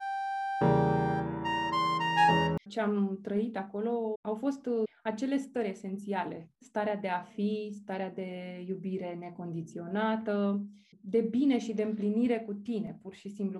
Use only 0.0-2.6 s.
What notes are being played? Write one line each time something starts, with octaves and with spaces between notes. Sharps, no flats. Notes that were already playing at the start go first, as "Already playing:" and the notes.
Already playing: G5
E2 C#3 G3 A#3
A#5
C6
A#5
G#5
E2 E3 G#3 C#4 A#5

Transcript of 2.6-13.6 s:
Ce am trăit acolo au fost uh, acele stări esențiale. Starea de a fi, starea de iubire necondiționată, de bine și de împlinire cu tine, pur și simplu.